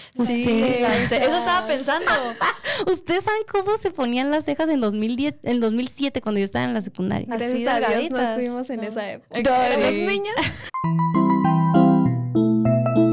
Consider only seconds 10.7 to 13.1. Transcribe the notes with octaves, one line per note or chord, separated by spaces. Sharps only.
C6
E3 B5
B5
G3 C4 E4 C6
B5
E3 G5
G3 C4 E4 F5
B2
A3 E4
B2 E5
E5
A3 E4